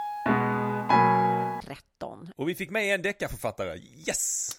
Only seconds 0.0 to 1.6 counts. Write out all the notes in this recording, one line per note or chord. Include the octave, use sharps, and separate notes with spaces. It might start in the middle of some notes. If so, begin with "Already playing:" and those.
Already playing: G#5
B2 G#3 B3
B2 F#3 A#3 G#5 B5